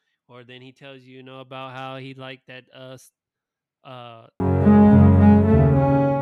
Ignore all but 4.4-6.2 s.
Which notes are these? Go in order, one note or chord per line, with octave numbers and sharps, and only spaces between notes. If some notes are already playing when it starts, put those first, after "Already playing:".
Already playing: F#2 C#3
G#3
F#2 C#3
G#3
D#2 C#3 A3
C#4